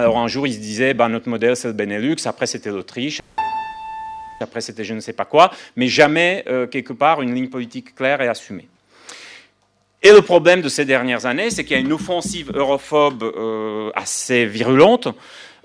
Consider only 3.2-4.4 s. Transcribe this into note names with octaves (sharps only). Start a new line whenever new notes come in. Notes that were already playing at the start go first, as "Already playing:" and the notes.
A5